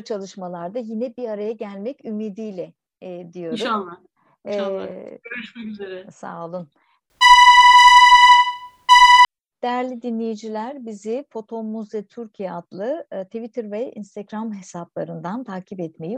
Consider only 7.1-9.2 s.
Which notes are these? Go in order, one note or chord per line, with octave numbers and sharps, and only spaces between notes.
B5
B5
B5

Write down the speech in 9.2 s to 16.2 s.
Değerli dinleyiciler bizi Foto Muze Türkiye adlı e, Twitter ve Instagram hesaplarından takip etmeyi